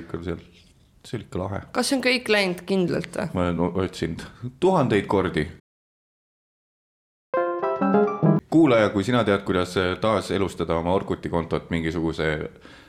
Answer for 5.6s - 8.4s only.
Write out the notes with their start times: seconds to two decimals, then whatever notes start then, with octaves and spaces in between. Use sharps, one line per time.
7.34 F4 C5
7.63 G4 E5 B5 E6
7.81 G3 C#4 G5 E6
7.94 G#3 G#4 F5
8.07 D6
8.23 D#3 F3 G3 G#3 E4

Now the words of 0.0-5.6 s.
ikka seal, see oli ikka lahe. kas see on kõik läinud kindlalt või? ma olen otsinud tuhandeid kordi,